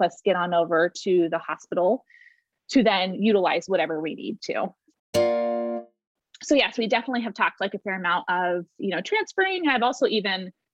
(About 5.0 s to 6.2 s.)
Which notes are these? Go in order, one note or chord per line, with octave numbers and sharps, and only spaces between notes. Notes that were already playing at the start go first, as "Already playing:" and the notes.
A#3 F4 D5 F5 F#5